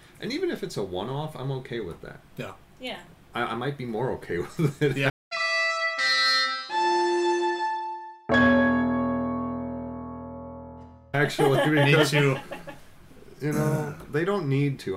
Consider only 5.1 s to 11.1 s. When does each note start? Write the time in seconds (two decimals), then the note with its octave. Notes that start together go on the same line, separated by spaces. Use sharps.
5.32 E5 D6 B6 D#7
5.99 C4 E6 B6
6.71 F4 A5
8.29 E1 C#5 G#6